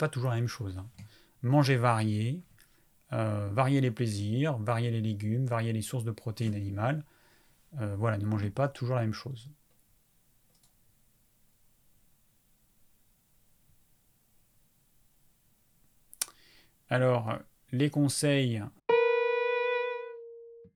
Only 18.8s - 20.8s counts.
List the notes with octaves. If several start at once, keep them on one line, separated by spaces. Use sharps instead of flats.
A#4 B4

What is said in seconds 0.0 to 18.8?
pas toujours la même chose. Hein. Mangez varié, euh, variez les plaisirs, variez les légumes, variez les sources de protéines animales. Euh, voilà, ne mangez pas toujours la même chose. Alors, les conseils,